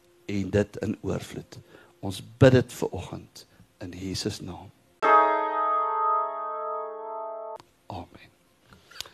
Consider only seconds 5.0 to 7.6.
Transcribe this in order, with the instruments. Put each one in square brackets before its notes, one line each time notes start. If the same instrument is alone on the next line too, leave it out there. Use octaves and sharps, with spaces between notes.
[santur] A3 D#4 G#4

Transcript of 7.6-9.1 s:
Amen.